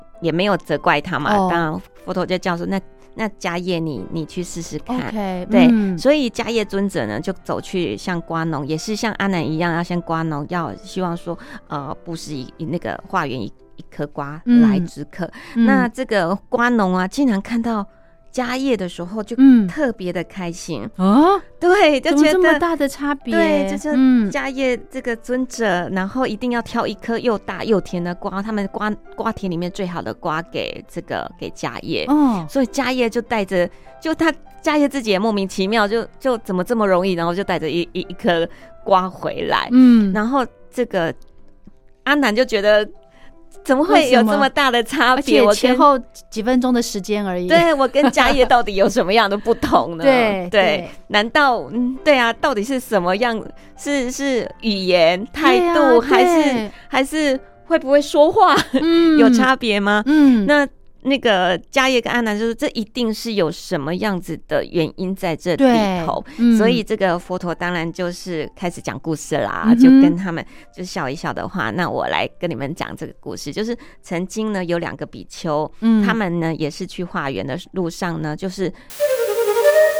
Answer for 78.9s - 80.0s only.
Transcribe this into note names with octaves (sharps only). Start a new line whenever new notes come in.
D5
C5
A#4
G#4
A#4
G#4
A#4
D5
D#5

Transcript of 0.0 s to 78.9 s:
也没有责怪他嘛，哦。当然佛陀就叫说那那迦叶你你去试试看。对，嗯所以迦叶尊者呢，就走去像瓜农，也是像阿南一样，要像瓜农，要希望说，呃，不是以以那个化缘一一颗瓜嗯来止渴。嗯那这个瓜农啊，竟然看到家业的时候就嗯。特别的开心，哦，对，就觉得这么大的差别？对，就是嗯。家业这个尊者，然后一定要挑一颗又大又甜的瓜，他们瓜瓜田里面最好的瓜给这个给家业，哦，所以家业就带着，就他家业自己也莫名其妙，就就怎么这么容易，然后就带着一一一颗瓜回来，嗯，然后这个阿南就觉得怎么会有这么大的差别？我前后几分钟的时间而已。对我跟家业到底有什么样的不同呢？对对，难道嗯，对啊，到底是什么样？是是语言态度，还是还是会不会说话嗯 有差别吗？嗯，那那个家业跟阿南就是，这一定是有什么样子的原因在这里对头，嗯。所以这个佛陀当然就是开始讲故事啦，嗯就跟他们就笑一笑的话，那我来跟你们讲这个故事，就是曾经呢有两个比丘，嗯。他们呢也是去化缘的路上呢，就是